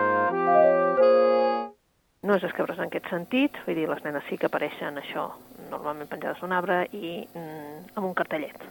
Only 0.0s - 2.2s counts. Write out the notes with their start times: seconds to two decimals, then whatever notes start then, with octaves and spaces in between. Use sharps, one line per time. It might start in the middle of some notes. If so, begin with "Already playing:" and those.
Already playing: G#2 A#3 F4 C5
0.29 F3 C4 G4
0.47 F5
0.54 D#5
0.63 C#5
0.97 A#3 F4 G#4 C5 C#5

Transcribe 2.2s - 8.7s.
no és escabrós en aquest sentit, vull dir, les nenes sí que apareixen això, normalment penjades d'un arbre i mm, amb un cartellet.